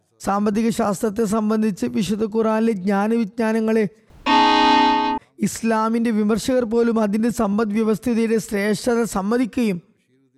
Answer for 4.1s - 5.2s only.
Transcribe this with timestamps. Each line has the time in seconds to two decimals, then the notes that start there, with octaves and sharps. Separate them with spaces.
4.26 B3 C#4 D#4 G#4 A5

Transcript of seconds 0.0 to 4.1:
സാമ്പത്തിക ശാസ്ത്രത്തെ സംബന്ധിച്ച് വിശുദ്ധ ഖുറാനിലെ ജ്ഞാനവിജ്ഞാനങ്ങളെ